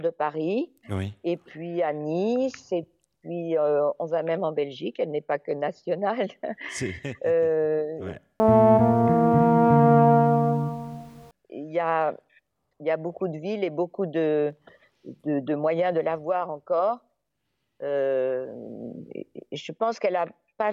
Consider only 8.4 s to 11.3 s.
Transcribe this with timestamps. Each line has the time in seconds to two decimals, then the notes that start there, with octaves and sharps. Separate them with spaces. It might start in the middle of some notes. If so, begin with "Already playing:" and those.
Already playing: A3
8.48 A#2
8.79 A#2 A#3
9.09 E3
9.34 D3
9.40 E3
9.70 D3